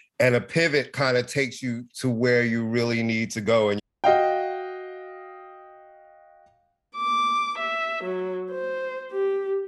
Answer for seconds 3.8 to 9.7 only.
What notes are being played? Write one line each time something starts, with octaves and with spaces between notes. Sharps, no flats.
F#4 D#5 F5 G5
D6
E5
F#3
C5
G4